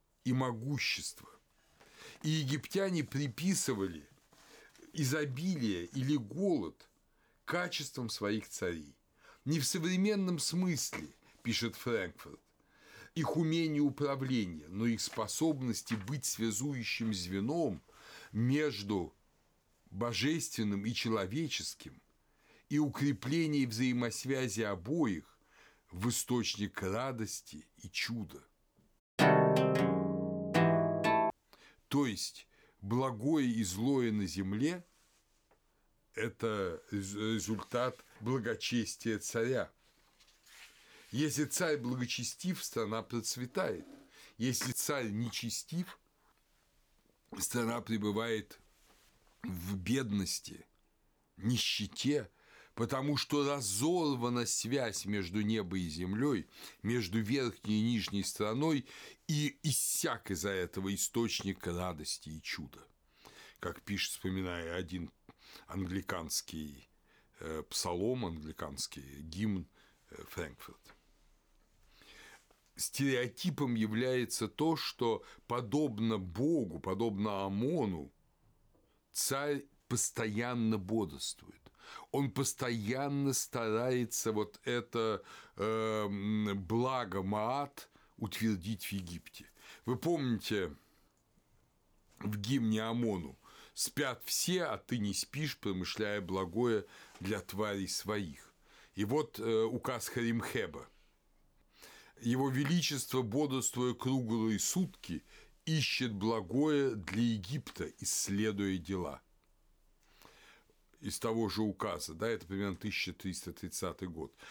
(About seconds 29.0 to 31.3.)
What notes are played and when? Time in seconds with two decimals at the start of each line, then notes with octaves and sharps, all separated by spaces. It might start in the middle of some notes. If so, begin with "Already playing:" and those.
29.19 C3 D#3 G3 G#3 F#4 A4
29.56 C4
29.75 F#2 G#3
30.54 G#2 E3 G#3 F#4 G4
31.04 A3 E4 A5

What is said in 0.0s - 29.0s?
и могущества и египтяне приписывали изобилие или голод качествам своих царей. Не в современном смысле, пишет Фрэнкфурт, их умение управления, но их способности быть связующим звеном между божественным и человеческим и укрепление взаимосвязи обоих в источник радости и чуда.